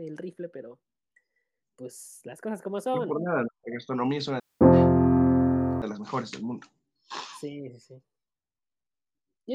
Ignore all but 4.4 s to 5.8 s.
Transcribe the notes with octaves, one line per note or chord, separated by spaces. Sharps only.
F2 C3 F3